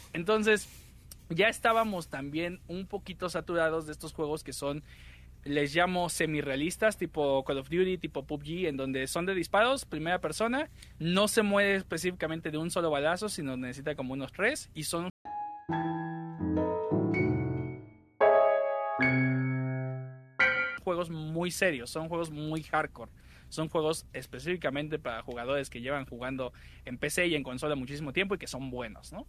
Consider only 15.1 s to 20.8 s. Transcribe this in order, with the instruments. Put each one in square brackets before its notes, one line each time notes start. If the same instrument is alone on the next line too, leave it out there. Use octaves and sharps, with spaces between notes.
[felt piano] G#5
E3 G5 A5 G#6
F2 G#2
A4 B4 D#5 A#5
A2 D3 E3 F#3 G3
F1 A2 F#4 C#7
[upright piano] G#4 C#5 D#5 E5 G#5
C3 G#6 C#7
F6 G6 B6 C#7 D7 F#7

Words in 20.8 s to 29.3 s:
juegos muy serios, son juegos muy hardcore. Son juegos específicamente para jugadores que llevan jugando en PC y en consola muchísimo tiempo y que son buenos, ¿no?